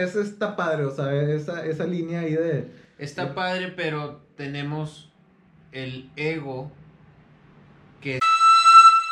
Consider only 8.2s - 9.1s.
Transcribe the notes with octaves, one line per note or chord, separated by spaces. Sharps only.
E6